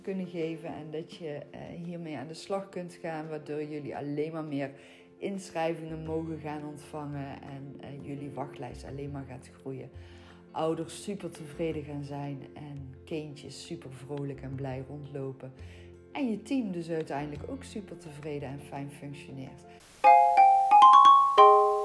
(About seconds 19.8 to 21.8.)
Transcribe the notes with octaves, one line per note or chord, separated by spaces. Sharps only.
C5 F5 G#5
G5
G#5
C6
C#6
C#6
G#4 D#5 G5 C6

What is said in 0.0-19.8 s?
kunnen geven. En dat je uh, hiermee aan de slag kunt gaan, waardoor jullie alleen maar meer inschrijvingen mogen gaan ontvangen en uh, jullie wachtlijst alleen maar gaat groeien. Ouders super tevreden gaan zijn en kindjes super vrolijk en blij rondlopen. En je team dus uiteindelijk ook super tevreden en fijn functioneert.